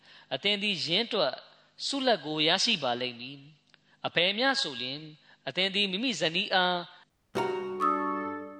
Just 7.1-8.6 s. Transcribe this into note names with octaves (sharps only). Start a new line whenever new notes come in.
G2 F#4 A#5
D4 A4 C#6 D#6 E6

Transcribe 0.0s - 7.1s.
အသင်သည်ရင်းတွက်ဆုလက်ကိုရရှိပါလိမ့်မည်အဘယ်မျှဆိုလျင်အသင်သည်မိမိဇနီးအား